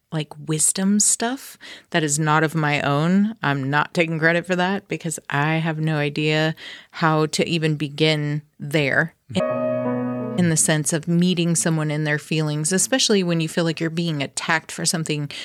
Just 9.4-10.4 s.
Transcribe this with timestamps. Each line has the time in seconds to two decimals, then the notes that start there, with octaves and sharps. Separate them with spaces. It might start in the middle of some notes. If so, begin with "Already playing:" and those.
Already playing: B3 C#5 D#5
9.49 B2
9.85 B3
10.20 A3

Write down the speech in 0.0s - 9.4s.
like wisdom stuff that is not of my own. I'm not taking credit for that because I have no idea how to even begin there mm-hmm.